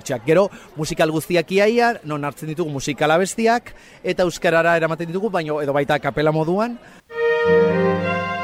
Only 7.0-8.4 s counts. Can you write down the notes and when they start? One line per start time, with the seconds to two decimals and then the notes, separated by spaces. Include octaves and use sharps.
7.12 A#4 D#5
7.43 G2 F3
7.73 G4 C5
8.03 C5 F5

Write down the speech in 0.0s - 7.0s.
bertsoak. Gero, musikal guztiak iaia, non hartzen ditugu musikal abestiak, eta euskarara eramaten ditugu, baino edo baita kapela moduan,